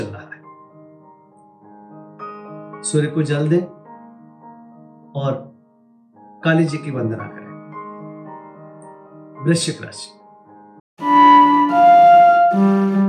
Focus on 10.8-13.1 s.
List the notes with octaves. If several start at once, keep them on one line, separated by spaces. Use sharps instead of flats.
D4 B5
F5
G3